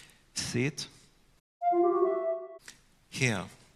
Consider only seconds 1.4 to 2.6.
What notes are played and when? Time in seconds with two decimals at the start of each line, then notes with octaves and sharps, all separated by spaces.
1.62 F5
1.72 F4
1.83 G4
1.93 F#4
2.04 E5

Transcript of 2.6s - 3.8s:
her,